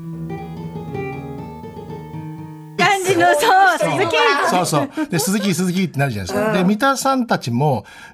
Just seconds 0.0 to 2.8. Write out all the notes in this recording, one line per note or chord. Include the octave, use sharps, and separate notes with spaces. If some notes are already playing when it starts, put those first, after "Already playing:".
Already playing: E3
D#2
G4
E3 G#4
A4
D#2
G#4
C#3
G4
D#2 G#4
D#2 A4
D#2 A4
G#4
D#3 A4
D#3
D#3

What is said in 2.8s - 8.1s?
感じのそう鈴木そうそう。で、鈴木、鈴木ってなるじゃないですか。で、三田さんたちも、